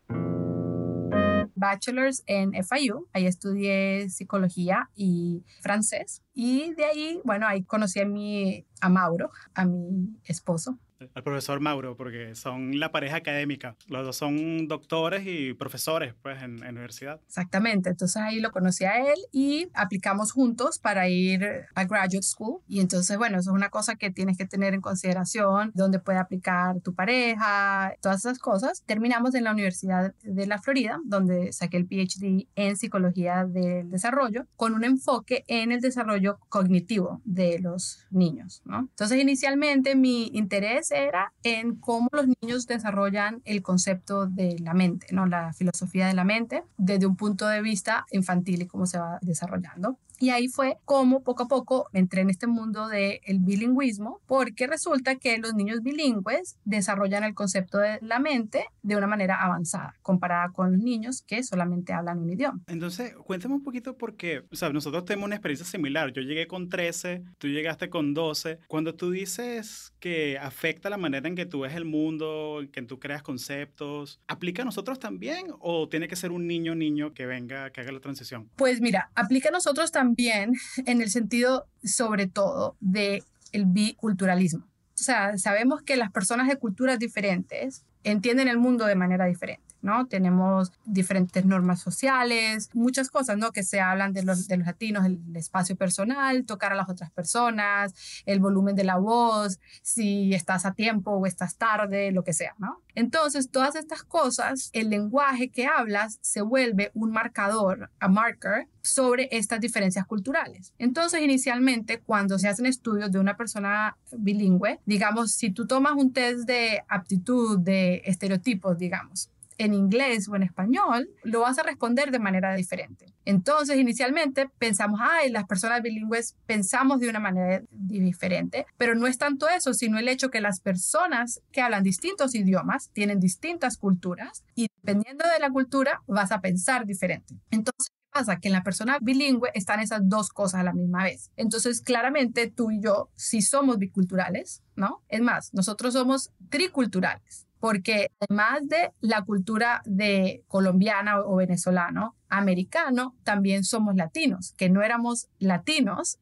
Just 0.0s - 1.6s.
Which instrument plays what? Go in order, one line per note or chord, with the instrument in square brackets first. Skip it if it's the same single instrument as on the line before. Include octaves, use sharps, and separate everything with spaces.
[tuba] F2 [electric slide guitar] A#2 E3
[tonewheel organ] F#2 G3 C4 [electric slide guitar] G#3 A#3 C5 [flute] D#5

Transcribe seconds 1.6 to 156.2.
bachelor's en FIU, ahí estudié psicología y francés y de ahí, bueno, ahí conocí a mi a Mauro, a mi esposo, al profesor Mauro, porque son la pareja académica. Los dos son doctores y profesores pues, en, la universidad. Exactamente. Entonces ahí lo conocí a él y aplicamos juntos para ir a graduate school. Y entonces, bueno, eso es una cosa que tienes que tener en consideración, dónde puede aplicar tu pareja, todas esas cosas. Terminamos en la Universidad de la Florida, donde saqué el PhD en psicología del desarrollo, con un enfoque en el desarrollo cognitivo de los niños. ¿no? Entonces, inicialmente mi interés era en cómo los niños desarrollan el concepto de la mente, ¿no? la filosofía de la mente, desde un punto de vista infantil y cómo se va desarrollando. Y ahí fue como poco a poco entré en este mundo del el bilingüismo, porque resulta que los niños bilingües desarrollan el concepto de la mente de una manera avanzada, comparada con los niños que solamente hablan un idioma. Entonces, cuéntame un poquito porque, o sea, nosotros tenemos una experiencia similar. Yo llegué con 13, tú llegaste con 12. Cuando tú dices que afecta la manera en que tú ves el mundo, en que tú creas conceptos, ¿aplica a nosotros también o tiene que ser un niño niño que venga, que haga la transición? Pues mira, aplica a nosotros también en el sentido, sobre todo, de el biculturalismo. O sea, sabemos que las personas de culturas diferentes entienden el mundo de manera diferente. ¿No? Tenemos diferentes normas sociales, muchas cosas, ¿no? Que se hablan de los, de los latinos, el, espacio personal, tocar a las otras personas, el volumen de la voz, si estás a tiempo o estás tarde, lo que sea, ¿no? Entonces, todas estas cosas, el lenguaje que hablas se vuelve un marcador, a marker, sobre estas diferencias culturales. Entonces, inicialmente, cuando se hacen estudios de una persona bilingüe, digamos, si tú tomas un test de aptitud, de estereotipos, digamos, en inglés o en español, lo vas a responder de manera diferente. Entonces, inicialmente pensamos, ay, las personas bilingües pensamos de una manera diferente, pero no es tanto eso, sino el hecho que las personas que hablan distintos idiomas tienen distintas culturas y dependiendo de la cultura vas a pensar diferente. Entonces, pasa? Que en la persona bilingüe están esas dos cosas a la misma vez. Entonces, claramente tú y yo sí somos biculturales, ¿no? Es más, nosotros somos triculturales porque además de la cultura de colombiana o venezolano, americano, también somos latinos, que no éramos latinos